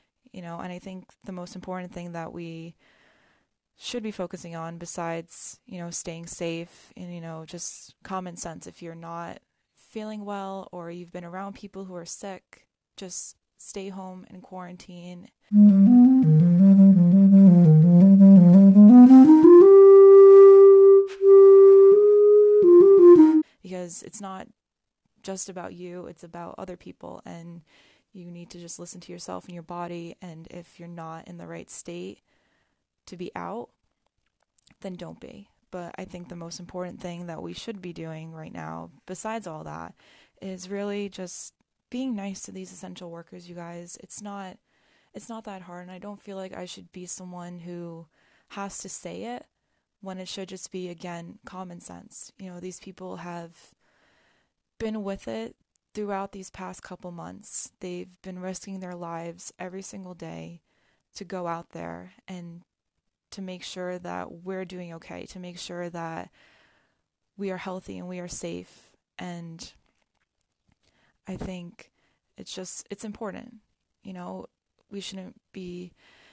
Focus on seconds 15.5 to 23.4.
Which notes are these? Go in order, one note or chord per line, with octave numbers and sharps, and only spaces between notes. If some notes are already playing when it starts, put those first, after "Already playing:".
G#3
G3
B3
C4
D#3
F3
G3
G3
F3
G3
G3
F3
D#3
F3
G3
G3
F3
G3
G#3
B3
C4
D#4
F4
G4
G4
G#4
F4
G4
F4
D#4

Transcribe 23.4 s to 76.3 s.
because it's not just about you, it's about other people and you need to just listen to yourself and your body. And if you're not in the right state to be out, then don't be. But I think the most important thing that we should be doing right now, besides all that, is really just being nice to these essential workers, you guys. It's not it's not that hard and I don't feel like I should be someone who has to say it when it should just be again common sense. You know, these people have been with it throughout these past couple months. They've been risking their lives every single day to go out there and to make sure that we're doing okay, to make sure that we are healthy and we are safe. And I think it's just, it's important. You know, we shouldn't be